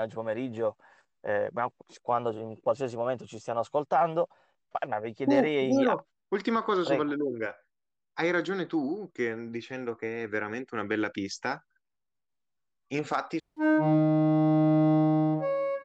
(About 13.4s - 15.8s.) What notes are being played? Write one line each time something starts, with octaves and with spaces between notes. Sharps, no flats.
D#4
D#3
C#5